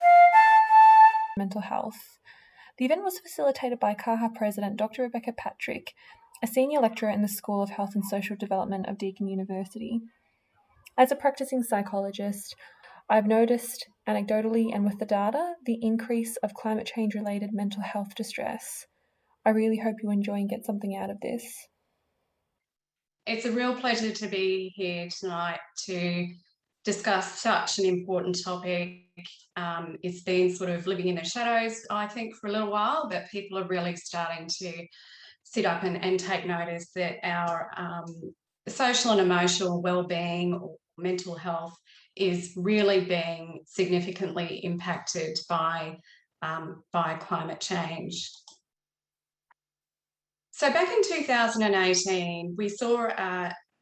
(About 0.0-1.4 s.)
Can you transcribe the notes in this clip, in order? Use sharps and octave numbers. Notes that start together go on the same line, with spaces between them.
F5
A5
A5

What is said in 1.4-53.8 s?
mental health. The event was facilitated by CAHA President Dr. Rebecca Patrick, a senior lecturer in the School of Health and Social Development of Deakin University. As a practicing psychologist, I've noticed anecdotally and with the data the increase of climate change related mental health distress. I really hope you enjoy and get something out of this. It's a real pleasure to be here tonight to discuss such an important topic. Um, it's been sort of living in the shadows, I think, for a little while, but people are really starting to sit up and, and take notice that our um, social and emotional well-being or mental health is really being significantly impacted by um, by climate change. So back in 2018, we saw, uh,